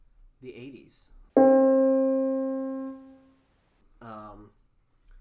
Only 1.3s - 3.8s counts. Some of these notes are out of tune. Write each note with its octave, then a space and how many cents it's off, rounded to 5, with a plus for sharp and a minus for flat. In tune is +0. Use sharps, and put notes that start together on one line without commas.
C4 +30